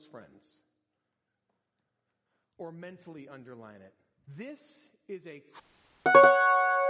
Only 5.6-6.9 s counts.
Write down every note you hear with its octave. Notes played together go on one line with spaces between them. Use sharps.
F#5
C#5
F#5